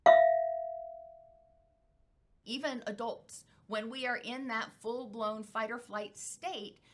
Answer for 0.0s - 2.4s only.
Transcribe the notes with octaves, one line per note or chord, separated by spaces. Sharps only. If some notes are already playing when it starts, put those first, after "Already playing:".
E5 F5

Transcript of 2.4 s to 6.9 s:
Even adults, when we are in that full blown fight or flight state,